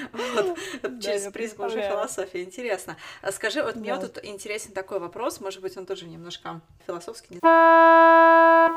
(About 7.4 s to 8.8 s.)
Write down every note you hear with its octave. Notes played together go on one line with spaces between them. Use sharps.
E4